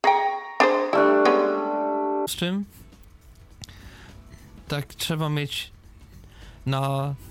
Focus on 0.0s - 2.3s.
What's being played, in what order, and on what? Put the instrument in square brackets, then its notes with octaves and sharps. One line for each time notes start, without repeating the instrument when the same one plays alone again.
[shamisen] G#4 G5 [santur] A#5 C#6
[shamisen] D4 G#4 C5
[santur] G3 A3 D4 [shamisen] E4
[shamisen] G#3 B3 C#4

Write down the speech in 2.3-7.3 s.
z czym tak trzeba mieć na